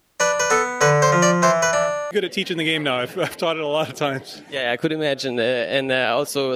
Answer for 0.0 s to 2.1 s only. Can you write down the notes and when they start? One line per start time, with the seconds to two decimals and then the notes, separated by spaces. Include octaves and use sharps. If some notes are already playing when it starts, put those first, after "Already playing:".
0.20 D4 B4
0.40 B4
0.50 B3 A4
0.81 D3 B4
1.02 C5
1.12 F3
1.22 D5
1.42 E3 C5
1.62 B4
1.73 D4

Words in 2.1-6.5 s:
good at teaching the game now. I've, I've taught it a lot of times. Yeah, I could imagine, uh, and uh, I also